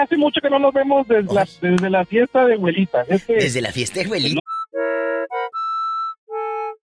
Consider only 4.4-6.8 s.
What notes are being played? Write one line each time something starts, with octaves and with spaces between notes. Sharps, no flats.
E6
E4 A#4 C#5
A#4 C5 F#5 B5
E6
A4 G#5